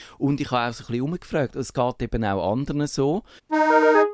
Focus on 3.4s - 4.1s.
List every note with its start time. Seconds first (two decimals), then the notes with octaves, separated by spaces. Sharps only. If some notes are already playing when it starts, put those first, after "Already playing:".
3.52 D#4
3.70 A#4
3.82 A#4
3.95 G#4